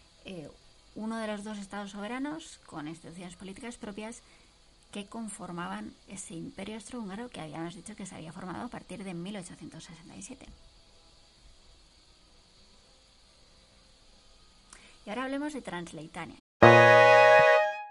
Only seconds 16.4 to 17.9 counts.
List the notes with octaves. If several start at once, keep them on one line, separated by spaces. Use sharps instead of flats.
A#2 B4 C#5 D#5 G#5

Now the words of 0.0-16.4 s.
eh, uno de los dos estados soberanos con instituciones políticas propias que conformaban ese imperio austrohúngaro que habíamos dicho que se había formado a partir de 1867. Y ahora hablemos de Transleitania,